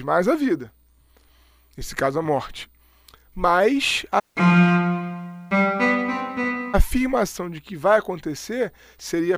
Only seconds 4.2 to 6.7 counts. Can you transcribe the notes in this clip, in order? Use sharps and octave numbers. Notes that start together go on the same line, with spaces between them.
F3
G3
B3
C4
B3